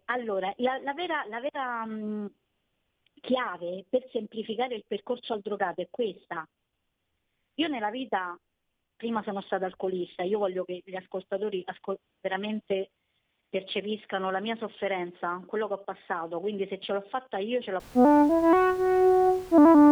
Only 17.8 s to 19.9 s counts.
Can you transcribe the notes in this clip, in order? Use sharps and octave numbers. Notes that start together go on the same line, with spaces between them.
B3
D4
E4
E4
F#4
F#4
E4
D4
E4
D4